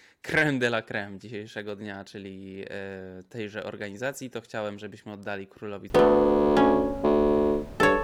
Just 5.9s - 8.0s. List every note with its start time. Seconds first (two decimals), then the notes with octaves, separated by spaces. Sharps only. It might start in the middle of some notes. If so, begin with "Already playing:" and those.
5.94 D2 A3 B3
6.57 C#4
7.04 D2
7.80 G2 A4 C#5